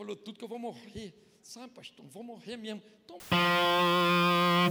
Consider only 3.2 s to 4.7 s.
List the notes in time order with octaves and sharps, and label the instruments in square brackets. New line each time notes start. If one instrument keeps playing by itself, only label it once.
[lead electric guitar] F3